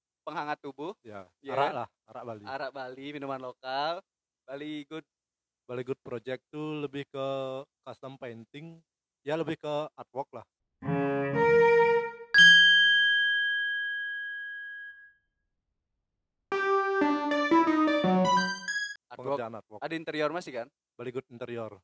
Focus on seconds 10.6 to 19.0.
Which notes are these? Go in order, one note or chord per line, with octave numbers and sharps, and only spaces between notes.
C#3
A#4
G#6 G7
G4
D4
D5
E4
D#4
D5
F#3
B5
G6
G#6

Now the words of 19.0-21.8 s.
Artwork. Pengerjaan artwork. Ada interior masih kan? Bali Good interior.